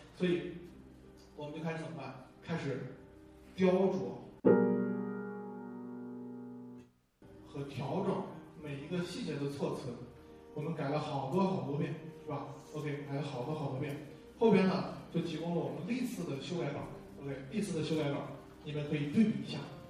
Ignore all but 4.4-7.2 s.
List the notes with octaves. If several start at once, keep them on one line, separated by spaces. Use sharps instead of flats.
B2 F#3 G3 G#4 A#4